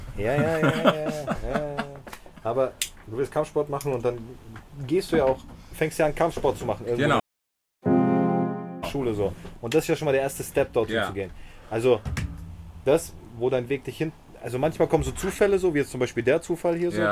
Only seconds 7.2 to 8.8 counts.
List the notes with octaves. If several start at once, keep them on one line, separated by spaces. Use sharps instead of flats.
C3 F3 G#3 C4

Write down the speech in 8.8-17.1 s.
der Schule so. Und das ist ja schon mal der erste Step, dorthin Ja. zu gehen. Also, das, wo dein Weg dich hin. Also manchmal kommen so Zufälle so, wie jetzt zum Beispiel der Zufall hier so, Ja,